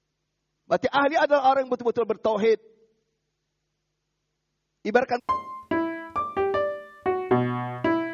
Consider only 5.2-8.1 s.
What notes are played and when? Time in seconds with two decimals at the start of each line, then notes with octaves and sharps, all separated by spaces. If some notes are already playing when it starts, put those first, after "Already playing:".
5.29 C6
5.71 E4
6.16 D6
6.37 G4
6.54 D5
7.06 F#4
7.31 B2
7.84 E4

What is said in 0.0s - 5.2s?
Berarti ahli adalah orang yang betul-betul bertauhid. Ibaratkan